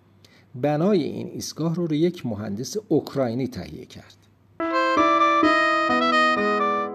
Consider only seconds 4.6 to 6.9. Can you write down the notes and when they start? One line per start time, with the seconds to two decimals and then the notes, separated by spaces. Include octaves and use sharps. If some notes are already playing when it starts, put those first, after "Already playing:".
Already playing: E4
4.73 C5
4.97 E4 D5
5.19 D5
5.43 E4 D#5
5.89 B3 D#5
6.01 E5
6.12 D#5
6.36 G#3 D#5
6.60 D5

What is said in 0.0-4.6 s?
بنای این ایستگاه رو, رو یک مهندس اوکراینی تهیه کرد